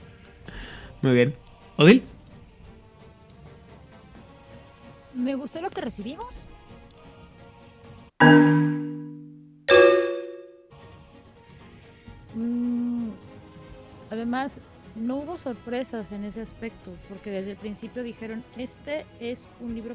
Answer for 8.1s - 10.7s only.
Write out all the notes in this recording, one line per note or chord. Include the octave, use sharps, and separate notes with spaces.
D#3 B3 D4
F4 F#4 B4 C#5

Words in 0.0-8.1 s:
Muy bien. ¿Odil? Me gustó lo que recibimos.